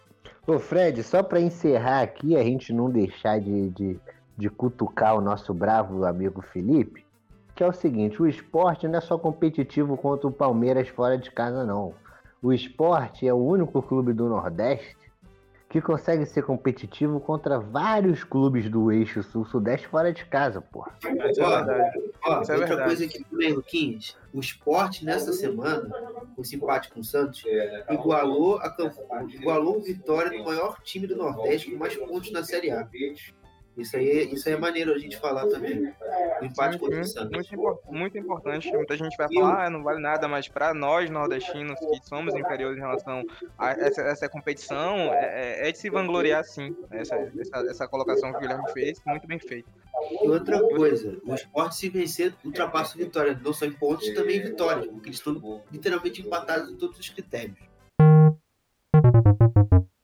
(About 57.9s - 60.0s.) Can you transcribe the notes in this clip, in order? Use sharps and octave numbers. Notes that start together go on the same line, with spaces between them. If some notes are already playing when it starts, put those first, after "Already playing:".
D#3
D#3
B2
A#2
G#2
A#2
G#2
F#2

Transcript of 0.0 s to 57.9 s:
Ô Fred, só para encerrar aqui, a gente não deixar de, de de cutucar o nosso bravo amigo Felipe, que é o seguinte: o esporte não é só competitivo contra o Palmeiras fora de casa, não. O esporte é o único clube do Nordeste que consegue ser competitivo contra vários clubes do eixo sul-sudeste fora de casa, porra. Isso é verdade. Ó, Isso é outra verdade. coisa aqui também, Luquinhos, o esporte nessa semana, com esse empate com o Santos, igualou a igualou o Vitória do maior time do Nordeste com mais pontos na Série A. Isso aí, isso aí é maneiro a gente falar também. O empate contra o Santos. Muito, muito importante. Muita gente vai falar, ah, não vale nada, mas para nós nordestinos que somos inferiores em relação a essa, essa competição, é, é, de se vangloriar sim. Essa, essa, essa colocação que o Guilherme fez, muito bem feito. E outra coisa, o esporte se vencer ultrapassa a vitória, não só em pontos, também em vitória, porque eles estão literalmente empatados em todos os critérios.